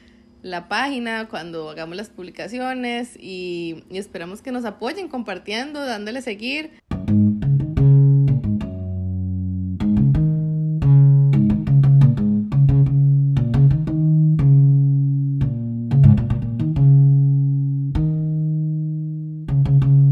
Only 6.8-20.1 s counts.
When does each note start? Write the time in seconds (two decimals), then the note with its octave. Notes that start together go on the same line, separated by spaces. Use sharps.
6.91 F#2
7.08 G#2
7.42 C#3
7.60 D#3
7.77 C#3
8.28 A#2
8.44 G#2
8.61 F#2
9.80 G#2
9.97 C#3
10.15 D#3
10.82 C#3
11.33 G#2
11.50 D#3
11.67 C#3
11.83 C#3
12.01 A#2
12.17 G#2
12.52 C#3
12.69 C#3
12.86 C#3
13.37 A#2
13.54 C#3
13.71 D#3
13.87 D#3
14.39 C#3
15.41 A#2
15.91 C#3
16.04 G#2
16.17 A#2
16.30 A#2
16.42 A#2
16.59 D#3
16.76 C#3
17.95 D#3
19.48 C#3
19.65 C#3
19.82 C#3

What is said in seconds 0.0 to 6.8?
la página cuando hagamos las publicaciones y, y esperamos que nos apoyen compartiendo, dándole seguir,